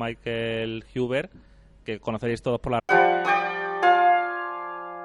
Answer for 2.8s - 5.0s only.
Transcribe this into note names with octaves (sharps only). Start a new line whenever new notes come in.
F3 G3 F#5
D5 G5 C#6 D#6
F4 F5 G#5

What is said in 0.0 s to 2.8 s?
Michael Huber, que conoceréis todos por la